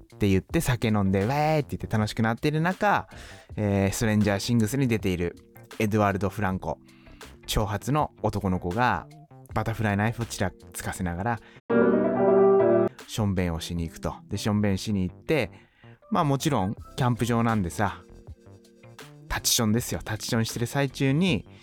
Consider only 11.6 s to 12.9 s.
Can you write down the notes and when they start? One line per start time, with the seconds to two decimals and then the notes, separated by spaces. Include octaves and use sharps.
11.70 B2 G3 A#3
11.81 B3
11.93 D#4
12.04 E4
12.14 B2 G3 G4
12.28 E4
12.37 G4
12.59 A#2 G3 E4